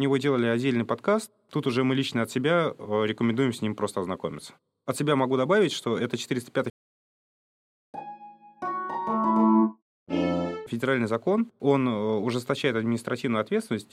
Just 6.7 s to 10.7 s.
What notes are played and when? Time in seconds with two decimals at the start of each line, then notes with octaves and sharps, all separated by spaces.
7.94 G#5
8.62 F#4
8.89 A#5
9.07 A3
9.24 E4
9.36 A3
10.10 F2 C#4 D4 E4 A4